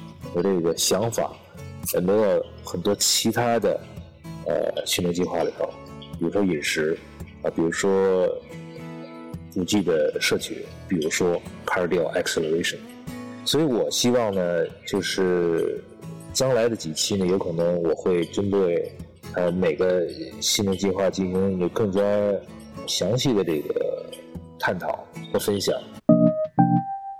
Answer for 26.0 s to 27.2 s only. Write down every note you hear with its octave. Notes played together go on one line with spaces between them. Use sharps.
C3 F3 A#3 D4 D#5
C3 F3 A#3 D4 G5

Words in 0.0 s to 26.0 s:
和这个想法，很多很多其他的呃训练计划里头，比如说饮食啊，比如说。补剂的摄取，比如说 cardio acceleration，所以我希望呢，就是将来的几期呢，有可能我会针对呃每个训练计划进行一个更加详细的这个探讨和分享。